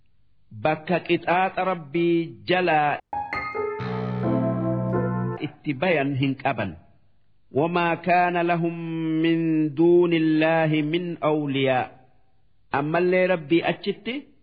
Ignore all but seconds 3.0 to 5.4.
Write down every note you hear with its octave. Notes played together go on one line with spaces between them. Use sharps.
G#5
D#6 C7
G#4 A4
B1
A3 C4 E4
F4 A4 B4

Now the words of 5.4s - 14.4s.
itti bayan hin qaban. وما كان لهم من دون الله من أولياء أما اللي ربي أجت